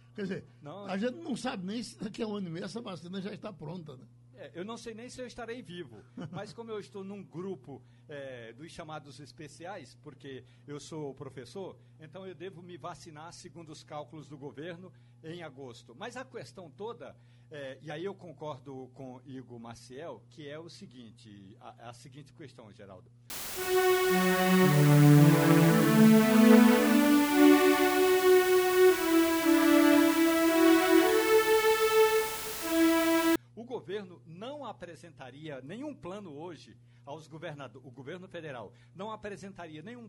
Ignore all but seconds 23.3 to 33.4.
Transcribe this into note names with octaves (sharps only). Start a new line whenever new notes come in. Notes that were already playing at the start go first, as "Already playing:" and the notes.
F#4
F#3
D3
E3
A3
B3
D4
F#4
F#4
F#4
E4
D4
E4
F#4
A4
A4
E4